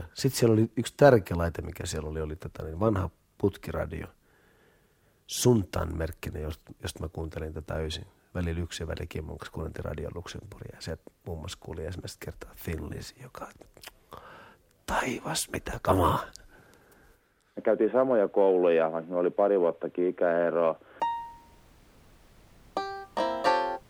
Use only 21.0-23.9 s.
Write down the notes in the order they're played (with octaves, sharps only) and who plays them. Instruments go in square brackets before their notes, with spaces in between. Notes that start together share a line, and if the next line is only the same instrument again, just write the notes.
[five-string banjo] A#5
G4
A#3 C4 E4
C4 F4 G4 A4 C#5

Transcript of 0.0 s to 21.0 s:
Ja sitten siellä oli yksi tärkeä laite, mikä siellä oli, oli tota, niin vanha putkiradio. Suntan merkkinen, josta, josta mä kuuntelin tätä öisin. Välillä yksi ja välillä Kimmon kanssa kuuntelin Radio Luxemburgia. Ja sieltä muun muassa kuuli ensimmäistä kertaa Thin Lizzy, joka taivas, mitä kamaa. Me käytiin samoja kouluja, vaikka me oli pari vuottakin ikäeroa,